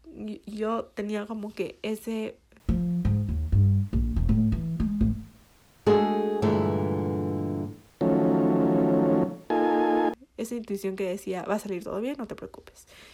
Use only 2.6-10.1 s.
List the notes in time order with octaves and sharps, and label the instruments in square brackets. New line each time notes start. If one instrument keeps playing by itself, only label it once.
[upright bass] F3
G#2
D#2
G2
A#1
E1
A2
E3
G#3
A1
[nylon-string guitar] G#3 A3 D4 F#4 G#4 A4
G2 A#2 D3 E3 G#3 A3
[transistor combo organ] D#3 F3 F#3 A3 C#4
A#3 D#4 F4 A4 G#5